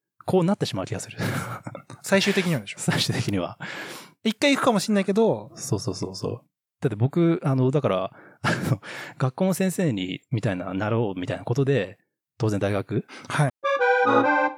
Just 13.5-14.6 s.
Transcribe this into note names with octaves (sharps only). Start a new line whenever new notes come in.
C#5 D6
B4 G5
A#2 A3 C#4 B4 D#6
D4 C5 G5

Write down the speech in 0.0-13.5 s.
こうなってしまう気がする。最終的にはでしょ？最終的には。一回行くかもしんないけど、そうそうそうそう。だって僕、あの、だから、あの、学校の先生に、みたいな、なろうみたいなことで、当然大学はい。